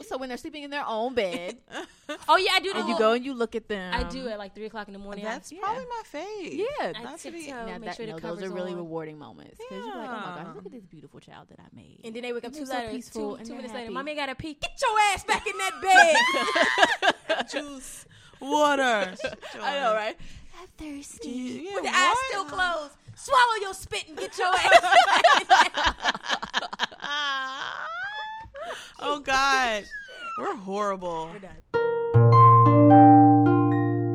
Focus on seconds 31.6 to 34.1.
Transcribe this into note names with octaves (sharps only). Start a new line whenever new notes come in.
A#4
A#2
C6
D4
G5
F4
A#6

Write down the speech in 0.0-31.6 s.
So when they're sleeping in their own bed, Oh yeah, I do. The and you go and you look at them. I do at like three o'clock in the morning. That's I, probably my fave. Yeah, I Not to be- tiptoe, Now make that, sure the no, those are really on. rewarding moments because you're like, oh my Yeah. gosh, look at this beautiful child that I made. And then they wake up And two, they're so letters, peaceful two, and two they're minutes later. happy. Mommy got a pee. Get your ass back in that bed. Juice, water. I know, right? I'm thirsty. Yeah, With the eyes still closed. Swallow your spit and get your ass. oh God, we're horrible. we're done.